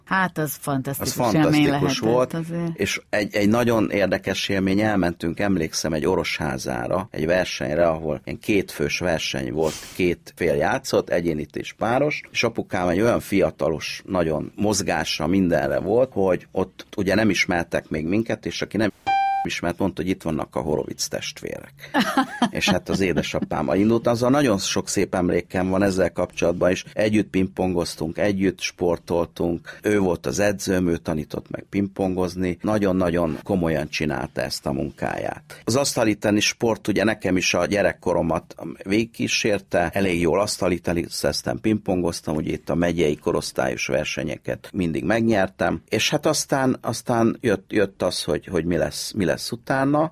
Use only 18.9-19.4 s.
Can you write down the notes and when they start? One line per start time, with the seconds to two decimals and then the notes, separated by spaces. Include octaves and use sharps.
19.07 G5